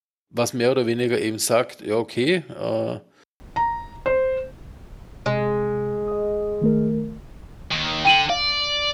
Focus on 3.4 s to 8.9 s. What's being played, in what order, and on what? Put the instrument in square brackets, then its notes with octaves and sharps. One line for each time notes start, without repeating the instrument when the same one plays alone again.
[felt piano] A#5
C5
[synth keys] C3 [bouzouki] G#3
[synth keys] D#5 D#6
D#3 A3 A#4
[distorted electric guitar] D#2 D#3
[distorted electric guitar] D3 [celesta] G5 D#7 F#7
[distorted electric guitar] D5 [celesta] F5